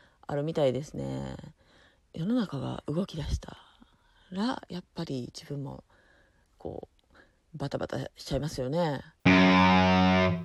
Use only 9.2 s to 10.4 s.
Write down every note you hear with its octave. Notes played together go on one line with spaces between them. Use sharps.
F#2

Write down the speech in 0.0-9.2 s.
あるみたいですね。世の中が動き出したらやっぱり自分もこうバタバタしちゃいますよね。